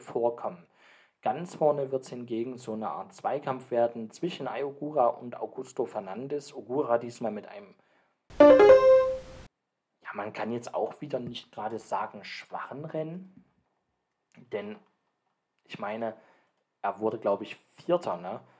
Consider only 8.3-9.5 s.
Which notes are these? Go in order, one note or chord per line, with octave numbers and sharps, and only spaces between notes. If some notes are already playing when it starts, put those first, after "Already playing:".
D4
C5
G#4
C5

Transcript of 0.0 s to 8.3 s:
vorkommen. Ganz vorne wird es hingegen so eine Art Zweikampf werden zwischen Ayogura und Augusto Fernandes. Ogura diesmal mit einem,